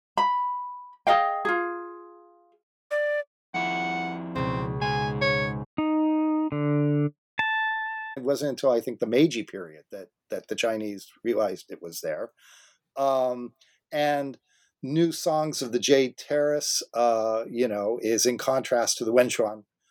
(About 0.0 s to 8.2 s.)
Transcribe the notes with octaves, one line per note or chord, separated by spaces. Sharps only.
B5
G#4 D#5 F5 G5
F4 G#4
D5
F2 E4 F#5
C#2 B2 C4
G#2 G#3 G#5
C#5
D#4
D3
A5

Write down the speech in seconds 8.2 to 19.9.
It wasn't until I think the Meiji period that that the Chinese realized it was there. Um, and new songs of the Jade Terrace, uh, you know, is in contrast to the Wenxuan.